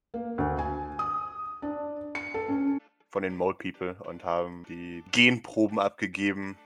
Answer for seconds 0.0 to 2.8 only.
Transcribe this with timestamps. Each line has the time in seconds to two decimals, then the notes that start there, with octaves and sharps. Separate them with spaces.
0.14 A#3
0.38 D2
0.59 G#5
0.99 D#6
1.62 D4
2.15 C#7
2.34 A4
2.48 C#4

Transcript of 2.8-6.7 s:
von den Mole People und haben die Genproben abgegeben.